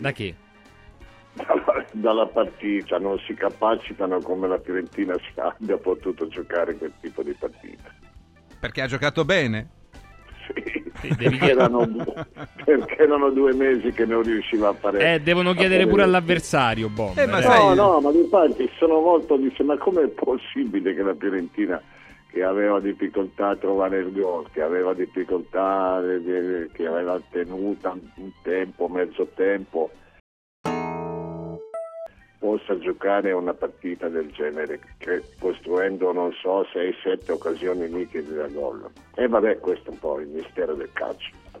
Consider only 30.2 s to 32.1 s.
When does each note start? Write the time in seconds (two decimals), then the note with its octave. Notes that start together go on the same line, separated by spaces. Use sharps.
30.65 E2 D#4 A4
31.74 E5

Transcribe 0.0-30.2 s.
Da chi? Dalla, dalla, partita, non si capacitano come la Fiorentina abbia potuto giocare quel tipo di partita. Perché ha giocato bene? Sì, perché, erano, perché, erano, due mesi che non riusciva a fare. Eh, devono chiedere pure all'avversario, Bomber. Eh, ma no, no, ma infatti sono molto. Dice, ma com'è possibile che la Fiorentina che aveva difficoltà a trovare il gol, che aveva difficoltà, che aveva tenuta un tempo, mezzo tempo,